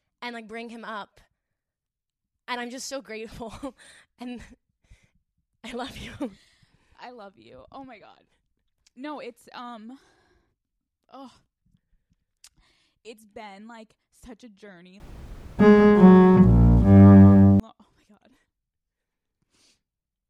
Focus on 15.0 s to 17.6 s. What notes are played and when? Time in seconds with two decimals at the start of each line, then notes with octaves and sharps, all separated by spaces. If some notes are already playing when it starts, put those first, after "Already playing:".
15.60 G#3
15.97 F#3
16.42 A#1
16.84 G2